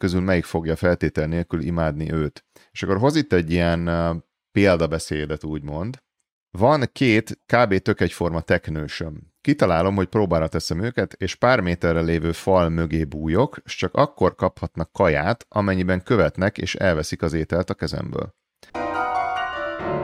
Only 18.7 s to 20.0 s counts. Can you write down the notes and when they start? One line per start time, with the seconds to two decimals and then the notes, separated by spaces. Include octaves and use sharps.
18.74 D4 D#4 B4 F5 G5 C6
18.94 F#5 A#5 B5 D#6 F6
19.15 F5 F#5 C#6
19.35 C6 D6 F#6 A#6 F7
19.53 E4 D5
19.79 G#1 D2 F#3 D4 F4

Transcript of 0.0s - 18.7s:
közül melyik fogja feltétel nélkül imádni őt. És akkor hoz itt egy ilyen példabeszédet, úgymond. Van két kb. tök egyforma teknősöm. Kitalálom, hogy próbára teszem őket, és pár méterre lévő fal mögé bújok, és csak akkor kaphatnak kaját, amennyiben követnek és elveszik az ételt a kezemből.